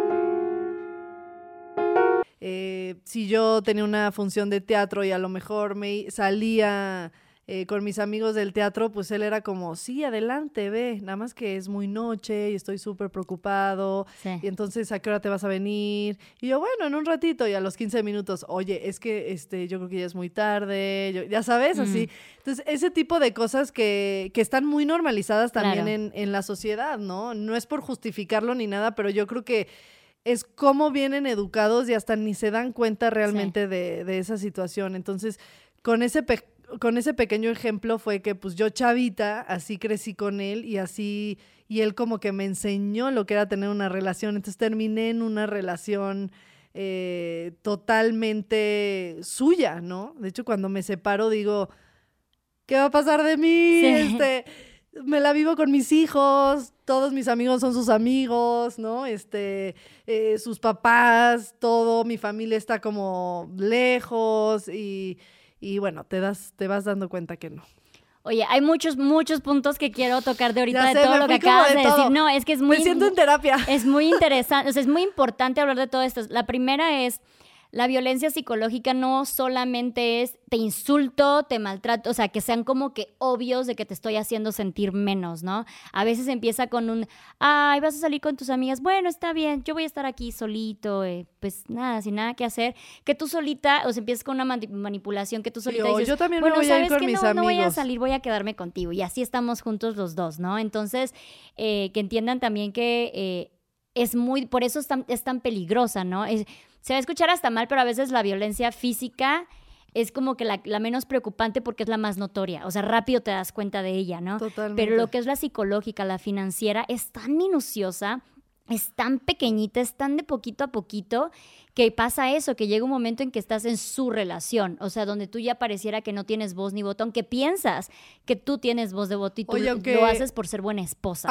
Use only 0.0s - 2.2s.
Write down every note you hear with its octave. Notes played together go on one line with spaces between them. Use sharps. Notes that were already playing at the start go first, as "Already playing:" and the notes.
Already playing: F4 F#4 G#4
F4 G#4
F4 G#4
F#4 A#4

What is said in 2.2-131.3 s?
eh, si yo tenía una función de teatro y a lo mejor me salía eh, con mis amigos del teatro, pues él era como, sí, adelante, ve, nada más que es muy noche y estoy súper preocupado. Y entonces, ¿a qué hora te vas a venir? Y yo, bueno, en un ratito y a los 15 minutos, oye, es que este, yo creo que ya es muy tarde, ya sabes, así. Mm. Entonces, ese tipo de cosas que, que están muy normalizadas también en, en la sociedad, ¿no? No es por justificarlo ni nada, pero yo creo que es cómo vienen educados y hasta ni se dan cuenta realmente de, de, esa situación. Entonces, con ese con ese pequeño ejemplo fue que pues yo chavita, así crecí con él y así, y él como que me enseñó lo que era tener una relación, entonces terminé en una relación eh, totalmente suya, ¿no? De hecho, cuando me separo digo, ¿qué va a pasar de mí? Este, me la vivo con mis hijos, todos mis amigos son sus amigos, ¿no? Este, eh, sus papás, todo, mi familia está como lejos y y bueno, te, das, te vas dando cuenta que no. Oye, hay muchos, muchos puntos que quiero tocar de ahorita de todo lo que acabas de, decir. No, es que es muy. Me siento en terapia. Es muy interesante, o sea, es muy importante hablar de todo esto. La primera es la violencia psicológica no solamente es te insulto, te maltrato, o sea, que sean como que obvios de que te estoy haciendo sentir menos, ¿no? A veces empieza con un, ay, vas a salir con tus amigas, bueno, está bien, yo voy a estar aquí solito, eh, pues nada, sin nada que hacer, que tú solita, o sea, empiezas con una manipulación que tú solita dices, yo también bueno, voy sabes a ir con que mis no, amigos. no voy a salir, voy a quedarme contigo, y así estamos juntos los dos, ¿no? Entonces, eh, que entiendan también que... Eh, es muy, por eso es tan, es tan peligrosa, ¿no? Es, se va a escuchar hasta mal, pero a veces la violencia física es como que la, menos preocupante porque es la más notoria. O sea, rápido te das cuenta de ella, ¿no? Totalmente. Pero lo que es la psicológica, la financiera, es tan minuciosa es tan pequeñita, es tan de poquito a poquito, que pasa eso, que llega un momento en que estás en su relación, o sea, donde tú ya pareciera que no tienes voz ni voto, aunque piensas que tú tienes voz de voto y tú lo haces por ser buena esposa.